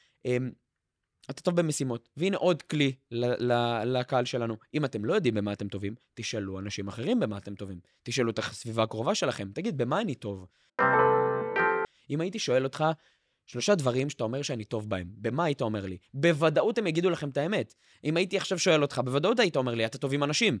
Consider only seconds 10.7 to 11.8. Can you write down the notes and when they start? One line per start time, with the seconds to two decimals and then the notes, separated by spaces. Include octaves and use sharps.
10.79 C3 G3 C4 B4
10.93 A4
10.99 B4
11.56 F3 C4 G4 A4